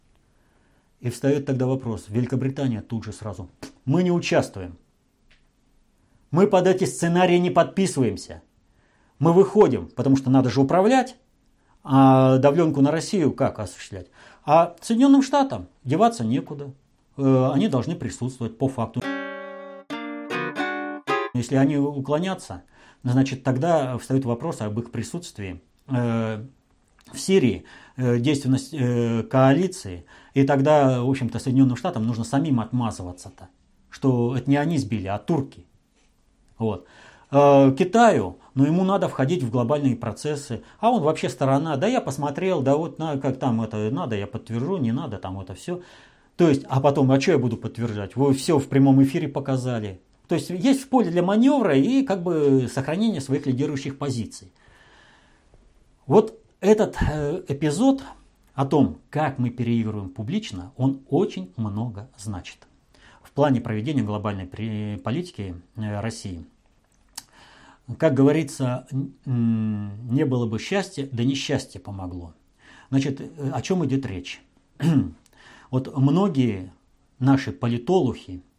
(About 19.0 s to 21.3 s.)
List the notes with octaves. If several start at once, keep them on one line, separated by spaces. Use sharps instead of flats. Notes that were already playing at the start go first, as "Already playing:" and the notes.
G3 C#4
A#3 D4
D3 F3 B3 C4 F#4 A#4
G#3 A3 D4 F#4 F#5
E4 F4 G4 G#4 C#5